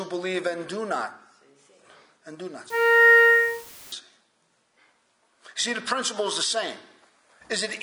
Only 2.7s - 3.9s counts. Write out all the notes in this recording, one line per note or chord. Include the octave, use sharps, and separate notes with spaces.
A#4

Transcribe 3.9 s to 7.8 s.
see. See, the principle is the same. Is it